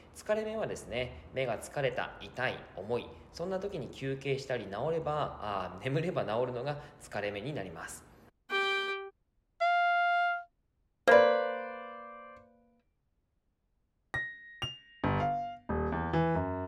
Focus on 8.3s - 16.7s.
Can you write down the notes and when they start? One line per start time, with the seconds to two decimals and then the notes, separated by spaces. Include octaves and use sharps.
8.50 G4 G5
9.62 F5
11.07 A#3 B4 C5 D5
14.14 A#6
14.62 F7
15.04 G1
15.20 F5
15.69 D#1
15.92 E2
16.13 E3
16.35 F#2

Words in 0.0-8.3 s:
疲れ目はですね目が疲れた痛い重いそんな時に休憩したり治ればあ眠れば治るのが疲れ目になります。